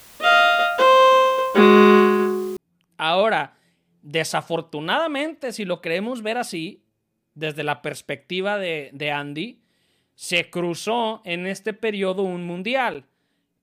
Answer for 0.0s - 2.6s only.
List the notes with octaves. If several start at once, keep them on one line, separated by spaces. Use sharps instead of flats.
D#5 F5
C5
G#3 F#4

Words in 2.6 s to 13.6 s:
Ahora, desafortunadamente, si lo queremos ver así, desde la perspectiva de, de Andy, se cruzó en este periodo un mundial